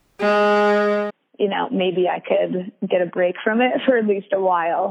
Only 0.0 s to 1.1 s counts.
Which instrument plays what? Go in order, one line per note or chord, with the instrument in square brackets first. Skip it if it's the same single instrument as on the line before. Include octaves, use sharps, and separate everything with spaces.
[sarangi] G#3